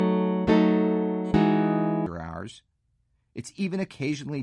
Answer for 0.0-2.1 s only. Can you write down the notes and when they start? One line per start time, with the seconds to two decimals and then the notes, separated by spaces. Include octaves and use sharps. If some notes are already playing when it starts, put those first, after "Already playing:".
Already playing: F#3 A3 D#4 A4
0.47 F#3 A3 D#4 A4
1.34 E3 G#3 D#4 F#4